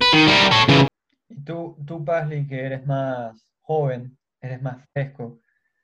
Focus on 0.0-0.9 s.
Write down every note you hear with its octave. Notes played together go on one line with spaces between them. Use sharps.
B4
D#3
G3 A#4
A4 C#5
C#3 E3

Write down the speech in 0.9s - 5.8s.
Y tú, tú, Pazli, que eres más joven, eres más fresco,